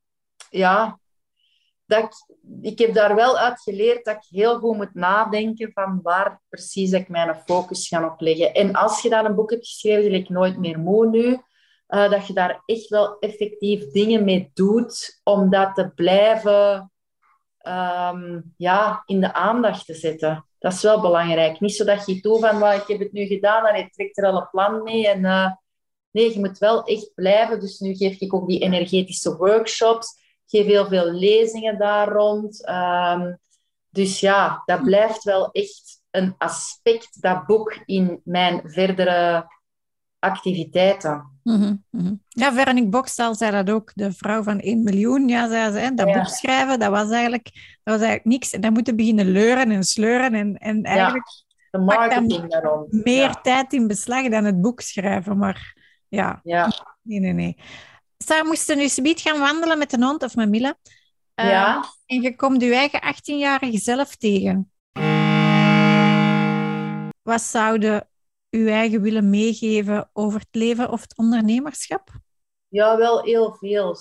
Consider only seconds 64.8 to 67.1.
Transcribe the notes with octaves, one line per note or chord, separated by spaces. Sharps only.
D#3 G#3